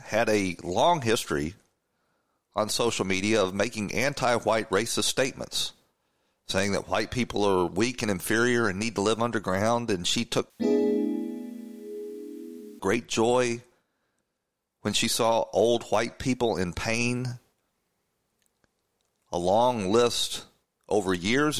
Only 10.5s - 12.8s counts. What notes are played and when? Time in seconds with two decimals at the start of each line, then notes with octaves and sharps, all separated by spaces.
10.60 A3 B3 D4 E4 G#4